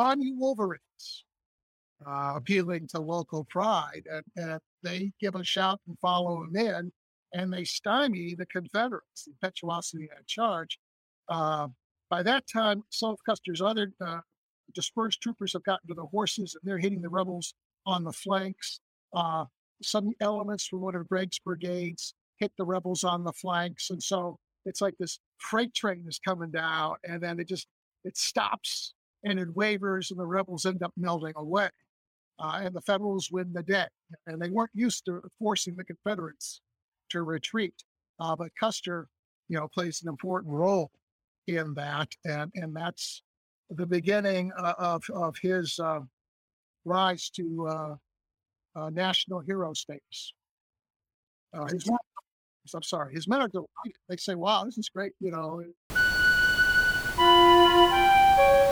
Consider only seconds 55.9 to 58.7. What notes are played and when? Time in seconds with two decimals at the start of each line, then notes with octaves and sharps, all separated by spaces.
55.95 F#6
57.17 F4 B5
57.90 G5
58.38 C#5